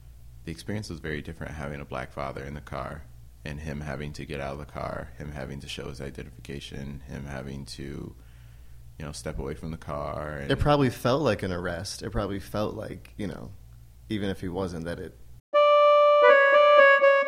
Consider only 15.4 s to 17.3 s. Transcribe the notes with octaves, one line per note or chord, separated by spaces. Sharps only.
D5
B4
C#5
D5
C#5
C#5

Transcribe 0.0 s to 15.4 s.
the experience was very different having a black father in the car and him having to get out of the car, him having to show his identification, him having to, you know, step away from the car. And It probably felt like an arrest. It probably felt like, you know, even if he wasn't, that it